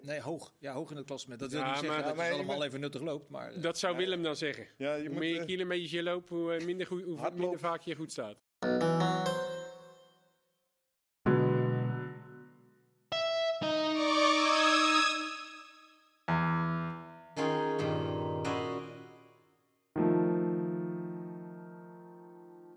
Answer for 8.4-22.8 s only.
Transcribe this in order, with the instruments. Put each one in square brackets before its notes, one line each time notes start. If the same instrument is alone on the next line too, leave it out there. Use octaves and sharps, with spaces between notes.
[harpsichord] B1
E3
F#3
C5
[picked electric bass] B2 G#3 [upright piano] D3 F#3 B3
[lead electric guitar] E5
D#4 D#5
[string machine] D5 C#6 D6
D#6 E6 G#6
[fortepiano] E2
[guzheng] D#3 C#4 F4 G#4 G5 C6
G2 A#2 D#3
C#4 E4 F#4 C5 D5 D#5
[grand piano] D#3 F3 A3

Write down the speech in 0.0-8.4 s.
Nee, hoog. Ja, hoog in het klassement. Dat wil niet zeggen dat maar je allemaal moet- even nuttig loopt. Maar, eh, Dat zou Willem dan zeggen. Ja, je hoe moet, meer eh, kilometers je loopt, hoe minder, goed, hoe minder vaak je goed staat.